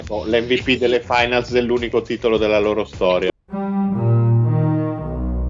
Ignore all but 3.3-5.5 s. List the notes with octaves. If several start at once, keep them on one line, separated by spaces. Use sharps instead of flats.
G3
A#2
D#3
B1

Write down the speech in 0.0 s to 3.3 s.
Eh, boh, L'MVP delle finals dell'unico titolo della loro storia.